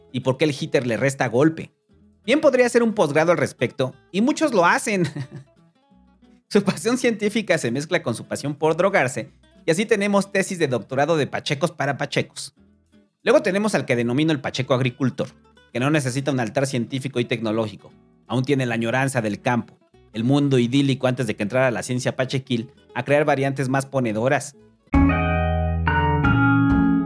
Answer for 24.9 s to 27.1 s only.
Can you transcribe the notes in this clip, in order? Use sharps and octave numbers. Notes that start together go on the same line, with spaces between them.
E2 C#4
D#5 F#5 G5
D3 A#5 F#6
A#2 E3 C#4 G#4 F6
F3 A3